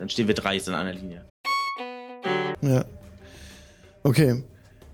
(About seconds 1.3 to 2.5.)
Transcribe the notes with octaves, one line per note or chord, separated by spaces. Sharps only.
C#6
B3
D3 F#3 G4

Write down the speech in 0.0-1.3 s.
Dann stehen wir drei jetzt in einer Linie.